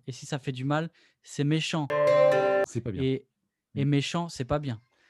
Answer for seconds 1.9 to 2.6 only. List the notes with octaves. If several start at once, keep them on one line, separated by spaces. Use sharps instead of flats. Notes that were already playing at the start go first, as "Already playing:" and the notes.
Already playing: D3 C5
C4
G3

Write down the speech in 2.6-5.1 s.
C'est pas bien. Et, et mm. méchant, c'est pas bien.